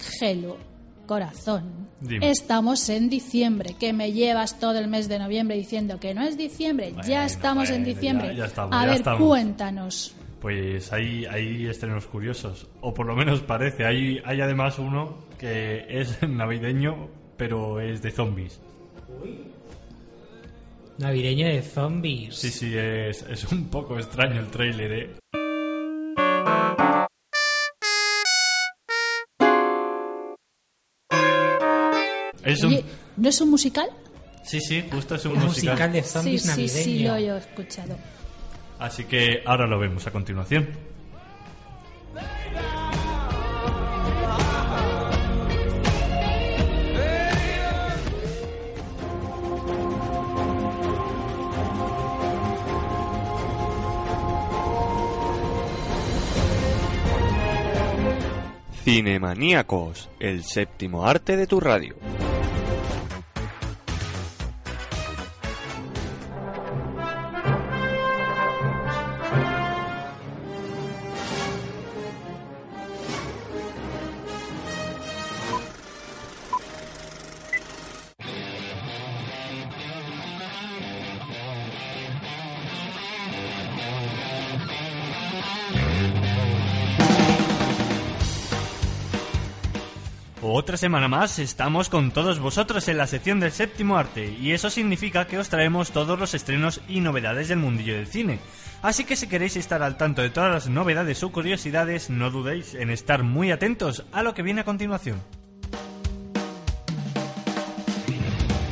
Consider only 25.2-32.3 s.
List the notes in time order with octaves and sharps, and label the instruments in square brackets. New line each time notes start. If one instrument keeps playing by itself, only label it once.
[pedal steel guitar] D#4 [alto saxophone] D5
[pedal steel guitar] F#3 D5 [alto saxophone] D4 [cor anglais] C#5
[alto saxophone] E3 [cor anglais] A3 [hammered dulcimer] C5
[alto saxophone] D3 [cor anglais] F#3 [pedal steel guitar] C#4 [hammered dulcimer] D4 F5 G5
[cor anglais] F#3 [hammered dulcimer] D4 [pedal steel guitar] D6
[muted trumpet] D5
G#4
F#5
A#4
[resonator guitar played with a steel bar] C4 D4 F4 F#4 G#4
[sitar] D#3 F4 C#5 [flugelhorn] C5
[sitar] G#2 [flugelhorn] D#4
[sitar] G4 A4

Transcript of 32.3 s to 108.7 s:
Es un... ¿no es un musical? Sí, sí, justo es un Un musical. musical de Sí, zombies sí, sí, navideño. lo he escuchado. Así que ahora lo vemos a continuación. Cinemaníacos, el séptimo arte de tu radio. Semana más estamos con todos vosotros en la sección del séptimo arte y eso significa que os traemos todos los estrenos y novedades del mundillo del cine. Así que si queréis estar al tanto de todas las novedades o curiosidades, no dudéis en estar muy atentos a lo que viene a continuación.